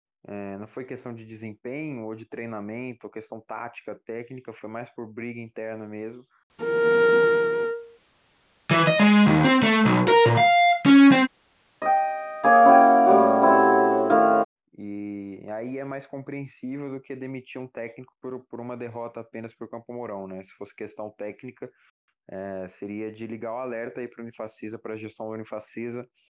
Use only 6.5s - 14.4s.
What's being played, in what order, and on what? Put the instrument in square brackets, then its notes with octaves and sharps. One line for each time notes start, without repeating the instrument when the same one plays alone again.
[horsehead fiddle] A#4
[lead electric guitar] E3
D#5
G#3
D#2
C4
A3
B1
A#4
A#2
F5
C#4
C4
[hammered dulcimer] D#5 G5
A#3 G#4 C#5 C#6
C#4 E4 F#4 G5
A2 G3 F#4
C4 E4 F#4
A2 D#3 F5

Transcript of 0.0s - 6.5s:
é, não foi questão de desempenho ou de treinamento, ou questão tática, técnica, foi mais por briga interna mesmo.